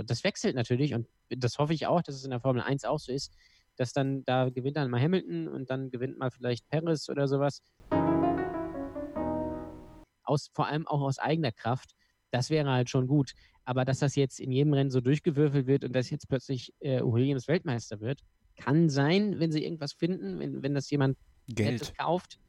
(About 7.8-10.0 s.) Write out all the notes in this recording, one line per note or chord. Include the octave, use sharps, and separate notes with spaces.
F#2 C#3 E3 D#4
E4
F4
F#4
E4
C#4
D4
E2 B2 D#4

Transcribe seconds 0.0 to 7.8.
Und das wechselt natürlich. Und das hoffe ich auch, dass es in der Formel 1 auch so ist, dass dann da gewinnt dann mal Hamilton und dann gewinnt mal vielleicht Paris oder sowas.